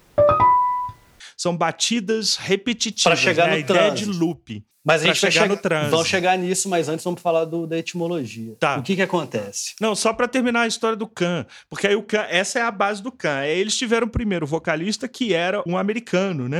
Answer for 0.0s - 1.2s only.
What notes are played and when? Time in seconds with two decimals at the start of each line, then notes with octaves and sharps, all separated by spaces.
0.18 D5
0.29 D#6
0.40 B5